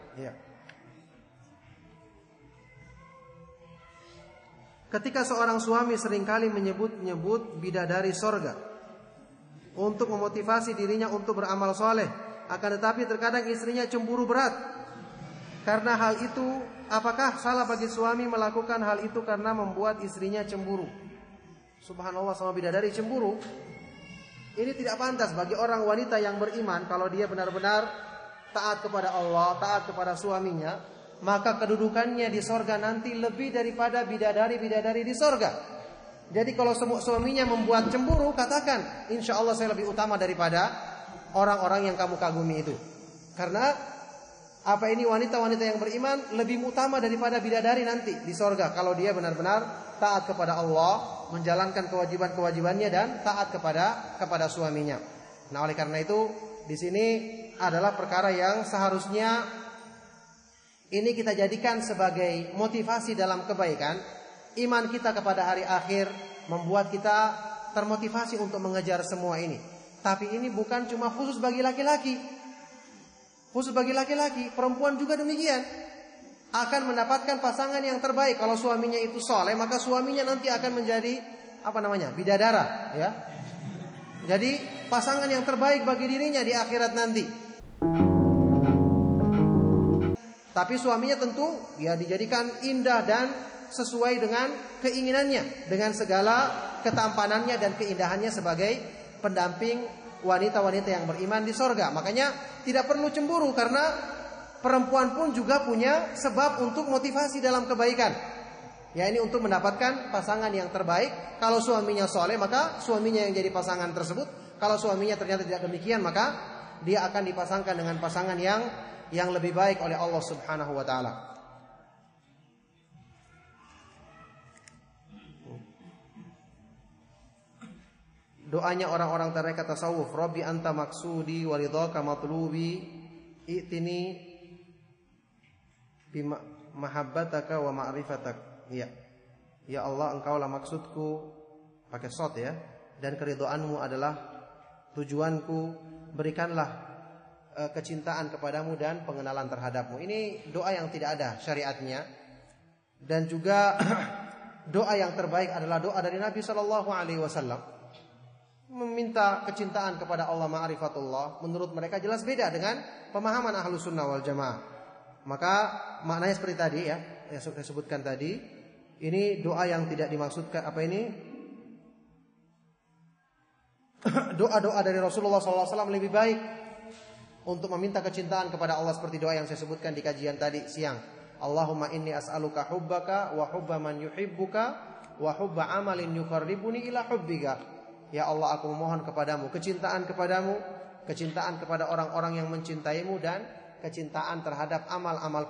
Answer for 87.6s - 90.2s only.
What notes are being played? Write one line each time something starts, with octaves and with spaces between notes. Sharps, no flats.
E3
F#2
G#1
G#1
C#3
F#2
G#3
G#1
G#3
D#3
F#2
F#2
E3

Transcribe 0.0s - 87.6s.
Ya. Ketika seorang suami sering kali menyebut-nyebut bidadari sorga untuk memotivasi dirinya untuk beramal soleh, akan tetapi terkadang istrinya cemburu berat. Karena hal itu, apakah salah bagi suami melakukan hal itu karena membuat istrinya cemburu? subhanallah sama bidadari cemburu. Ini tidak pantas bagi orang wanita yang beriman kalau dia benar-benar taat kepada Allah, taat kepada suaminya, maka kedudukannya di sorga nanti lebih daripada bidadari-bidadari di sorga. Jadi kalau suaminya membuat cemburu, katakan, insya Allah saya lebih utama daripada orang-orang yang kamu kagumi itu. Karena apa ini wanita-wanita yang beriman lebih utama daripada bidadari nanti di sorga kalau dia benar-benar taat kepada Allah, menjalankan kewajiban-kewajibannya dan taat kepada kepada suaminya. Nah, oleh karena itu di sini adalah perkara yang seharusnya ini kita jadikan sebagai motivasi dalam kebaikan iman kita kepada hari akhir membuat kita termotivasi untuk mengejar semua ini. Tapi ini bukan cuma khusus bagi laki-laki. Khusus bagi laki-laki, perempuan juga demikian. Akan mendapatkan pasangan yang terbaik. Kalau suaminya itu soleh, maka suaminya nanti akan menjadi apa namanya bidadara, ya. Jadi pasangan yang terbaik bagi dirinya di akhirat nanti.